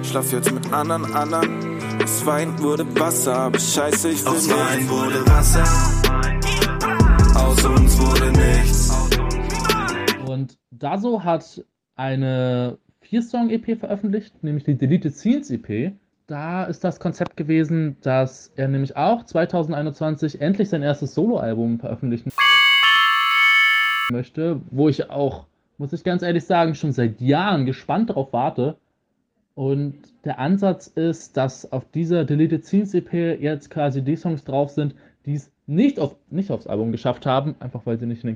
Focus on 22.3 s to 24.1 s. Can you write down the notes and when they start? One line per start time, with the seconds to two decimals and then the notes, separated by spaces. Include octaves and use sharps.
22.38 C#6 D6 G#6 C7 C#7 F#7
22.83 C#6 E6 A6 C7 F7 G7
23.31 C#7